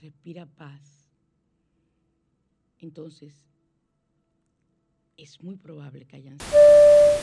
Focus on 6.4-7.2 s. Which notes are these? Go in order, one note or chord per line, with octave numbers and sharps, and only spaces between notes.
D5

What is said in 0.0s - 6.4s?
respira paz. Entonces, es muy probable que hayan